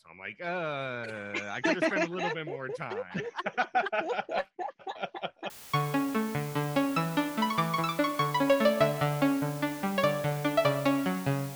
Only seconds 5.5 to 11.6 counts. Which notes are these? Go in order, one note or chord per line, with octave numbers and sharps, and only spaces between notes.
D3 C#6
C#4
A3
D3
D3
C#4
E3 E6
D4
A3 B5
C#6
E3 D6
E3 C#6
E6
D6
D4 C#6
D3 C#6
B5
C#4
C#5
A3 D5
D3 E5
D3
C#4
D3
D4
G3
C#5
D3 D5
D3
D4
E5
C#3 D5
C#4
F#3
C#3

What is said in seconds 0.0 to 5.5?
So I'm like, uh, I could have spent a little bit more time.